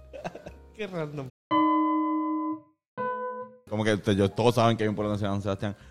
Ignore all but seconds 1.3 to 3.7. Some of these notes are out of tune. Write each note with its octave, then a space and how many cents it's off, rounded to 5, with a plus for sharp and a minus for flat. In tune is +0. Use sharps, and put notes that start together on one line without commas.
D#4 +0 D5 -5 B5 +40
A3 +0 B4 +25